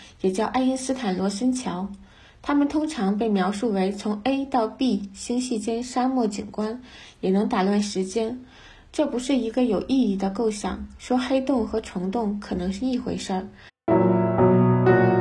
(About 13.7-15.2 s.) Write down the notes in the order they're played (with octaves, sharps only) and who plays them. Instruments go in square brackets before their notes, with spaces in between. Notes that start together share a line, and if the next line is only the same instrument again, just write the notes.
[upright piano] A#2 F#3 E4
B2 F#3
A#2 F#3 F#4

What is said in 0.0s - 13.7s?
也叫爱因斯坦罗森桥。它们通常被描述为从 A 到 B 星系间沙漠景观，也能打乱时间。这不是一个有意义的构想。说黑洞和虫洞可能是一回事儿，